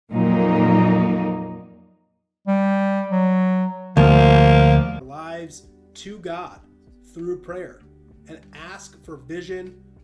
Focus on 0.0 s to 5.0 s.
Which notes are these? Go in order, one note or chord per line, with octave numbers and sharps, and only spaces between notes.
F2 A#2 F#3 A#3 D#4
G3
F#3
D2 F3 A#3